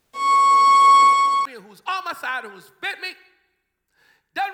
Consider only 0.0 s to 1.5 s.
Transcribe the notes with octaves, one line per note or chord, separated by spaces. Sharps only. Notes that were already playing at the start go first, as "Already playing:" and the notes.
C#6